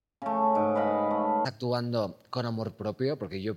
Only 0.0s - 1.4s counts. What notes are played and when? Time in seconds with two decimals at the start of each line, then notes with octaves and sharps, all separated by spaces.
0.22 C#3 A3
0.55 G#2
0.75 B4 D#5 F5 B5
1.11 A3